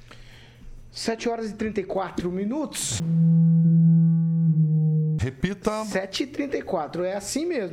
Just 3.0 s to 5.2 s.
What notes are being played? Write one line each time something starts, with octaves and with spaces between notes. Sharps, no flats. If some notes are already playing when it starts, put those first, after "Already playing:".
Already playing: E3
E3
D#3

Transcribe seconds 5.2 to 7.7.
Repita. 7 e 34 é assim mesmo.